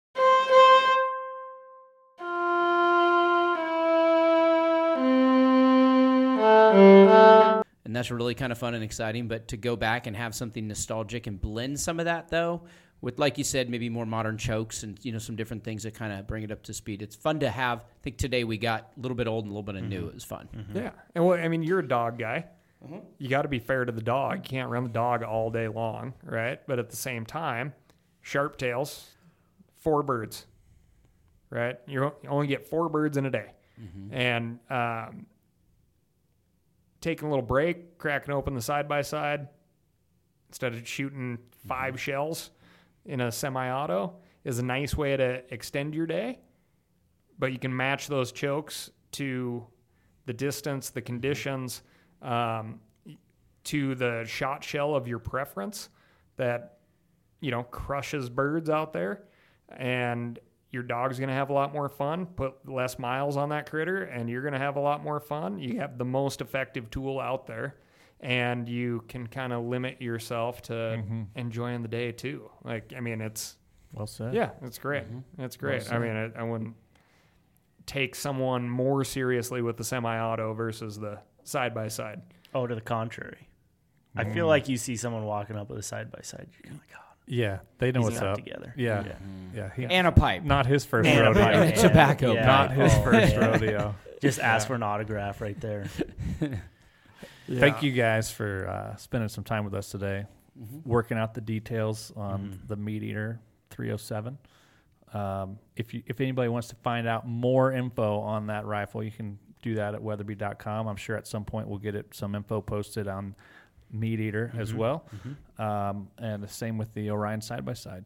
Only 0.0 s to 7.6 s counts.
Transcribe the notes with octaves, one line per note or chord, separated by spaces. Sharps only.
C5
C5
F4
E4
C4
A3
G3
A3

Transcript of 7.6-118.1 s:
And that's really kind of fun and exciting. But to go back and have something nostalgic and blend some of that, though, with like you said, maybe more modern chokes and you know some different things that kind of bring it up to speed. It's fun to have. I think today we got a little bit old and a little bit of new. Mm-hmm. It was fun. Shotgun. Yeah, and well, I mean, you're a dog guy. You got to be fair to the dog. You can't run the dog all day long, right? But at the same time, sharp tails, four birds, right? You only get four birds in a day, and um, taking a little break, cracking open the side by side instead of shooting 5 shells in a semi-auto is a nice way to extend your day. But you can match those chokes to the distance, the conditions, um, to the shot shell of your preference that you know crushes birds out there, and your dog's going to have a lot more fun. Put less miles on that critter, and you're going to have a lot more fun. You have the most effective tool out there, and you can kind of limit yourself to mm-hmm. enjoying the day too. Like, I mean, it's Well said. yeah, it's great. Mm-hmm. It's great. I mean, I, I wouldn't take someone more seriously with the semi-auto versus the side by side. Oh, to the contrary. I feel mm. like you see someone walking up with a side by side. You're kind of like, oh, Yeah, they know He's what's not up. together. Yeah, Yeah. yeah. He, And a pipe. not his first And a rodeo. pipe. And a tobacco Yeah. Not his Oh, first yeah. rodeo. just ask for an autograph right there. Thank you guys for uh, spending some time with us today, Mm-hmm. working out the details on the MeatEater 307. Um, if you if anybody wants to find out more info on that rifle, you can do that at weatherby.com. I'm sure at some point we'll get it some info posted on MeatEater as Mm-hmm. well. Um, and the same with the Orion side by side.